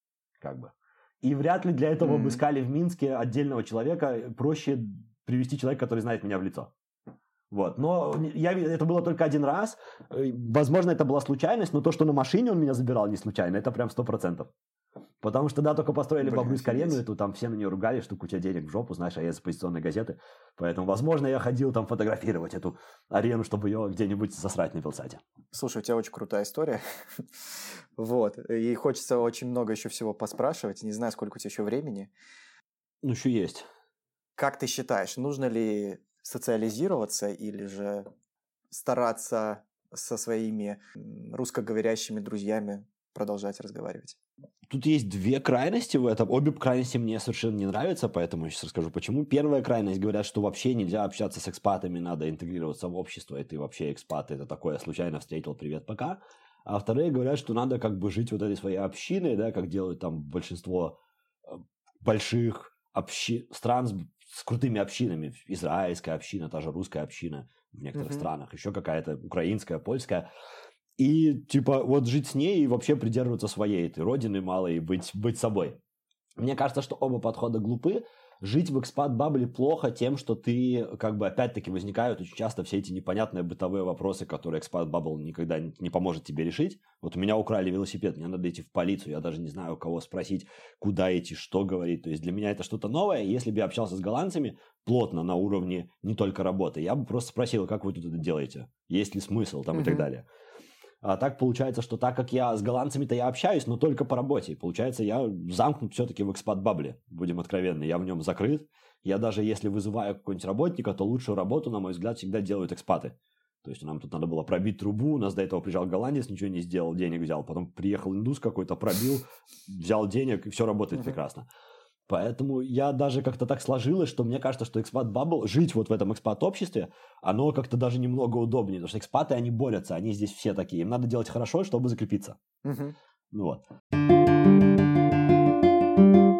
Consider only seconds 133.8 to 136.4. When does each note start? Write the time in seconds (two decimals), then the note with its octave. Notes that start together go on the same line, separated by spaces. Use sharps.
133.92 D3
134.09 F4
134.27 D3
134.44 G3
134.61 D3
134.78 D3
134.95 F4
135.12 D3
135.29 F4
135.46 D4
135.63 F4
135.81 D4
135.97 G3
136.14 F4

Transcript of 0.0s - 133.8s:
Как бы. И вряд ли для этого mm-hmm. бы искали в Минске отдельного человека. Проще привести человека, который знает меня в лицо. Вот. Но я, это было только один раз. Возможно, это была случайность, но то, что на машине он меня забирал, не случайно. Это прям сто процентов. Потому что, да, только построили Блин, бабу из Карену, эту там все на нее ругали, что куча денег в жопу, знаешь, а я из оппозиционной газеты. Поэтому, возможно, я ходил там фотографировать эту арену, чтобы ее где-нибудь засрать на Белсате. Слушай, у тебя очень крутая история. вот. И хочется очень много еще всего поспрашивать. Не знаю, сколько у тебя еще времени. Ну, еще есть. Как ты считаешь, нужно ли социализироваться или же стараться со своими русскоговорящими друзьями продолжать разговаривать? Тут есть две крайности в этом. Обе крайности мне совершенно не нравятся, поэтому я сейчас расскажу, почему. Первая крайность говорят, что вообще нельзя общаться с экспатами, надо интегрироваться в общество, и ты вообще экспат, это такое, случайно встретил, привет, пока. А вторые говорят, что надо как бы жить вот этой своей общиной, да, как делают там большинство э, больших общин, стран с, с крутыми общинами. Израильская община, та же русская община в некоторых uh-huh. странах, еще какая-то украинская, польская. И, типа, вот жить с ней и вообще придерживаться своей этой родины малой и быть, быть собой. Мне кажется, что оба подхода глупы. Жить в expat bubble е плохо тем, что ты, как бы, опять-таки, возникают очень часто все эти непонятные бытовые вопросы, которые expat bubble никогда не поможет тебе решить. Вот у меня украли велосипед, мне надо идти в полицию, я даже не знаю, у кого спросить, куда идти, что говорить. То есть для меня это что-то новое. Если бы я общался с голландцами плотно на уровне не только работы, я бы просто спросил, как вы тут это делаете, есть ли смысл там mm-hmm. и так далее. А так получается, что так как я с голландцами-то я общаюсь, но только по работе. Получается, я замкнут все-таки в экспат-бабле, будем откровенны. Я в нем закрыт. Я даже если вызываю какого-нибудь работника, то лучшую работу, на мой взгляд, всегда делают экспаты. То есть нам тут надо было пробить трубу, у нас до этого приезжал голландец, ничего не сделал, денег взял. Потом приехал индус какой-то, пробил, взял денег, и все работает uh-huh. прекрасно. Поэтому я даже как-то так сложилось, что мне кажется, что экспат бабл, жить вот в этом экспат-обществе, оно как-то даже немного удобнее, потому что экспаты, они борются, они здесь все такие, им надо делать хорошо, чтобы закрепиться. Угу. Вот.